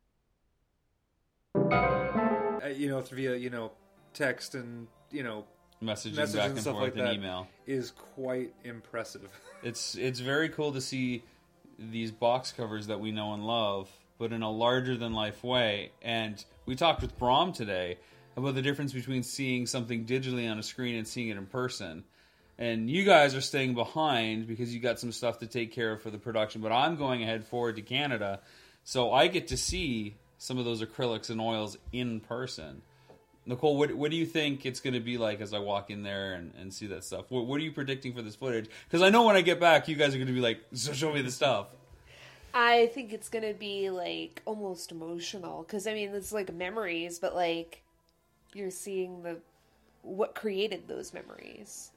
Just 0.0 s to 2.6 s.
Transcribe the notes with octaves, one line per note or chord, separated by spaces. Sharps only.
C#3 E3 G3
B1 B4 F5 F#5 D#6 C#7
C5
A3 A#3 E5 A5
G#4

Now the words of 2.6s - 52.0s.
uh, you know, via you know text and you know Messaging messages back and and stuff forth like and that email. is quite impressive. It's it's very cool to see these box covers that we know and love, but in a larger than life way. And we talked with Brom today about the difference between seeing something digitally on a screen and seeing it in person. And you guys are staying behind because you got some stuff to take care of for the production, but I'm going ahead forward to Canada, so I get to see some of those acrylics and oils in person. Nicole, what, what do you think it's going to be like as I walk in there and, and see that stuff? What, what are you predicting for this footage? Because I know when I get back, you guys are going to be like, so show me the stuff. I think it's gonna be like almost emotional because I mean it's like memories, but like you're seeing the what created those memories.